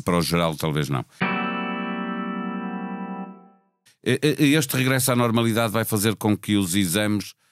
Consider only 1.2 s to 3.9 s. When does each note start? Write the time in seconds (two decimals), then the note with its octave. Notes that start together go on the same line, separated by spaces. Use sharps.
1.22 F#3 G3 A#3 C4 E4 F#4